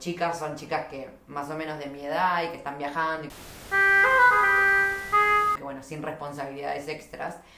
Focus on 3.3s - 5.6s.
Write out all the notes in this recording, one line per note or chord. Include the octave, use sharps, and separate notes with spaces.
G4
C5
B4
G#4
G4
G#4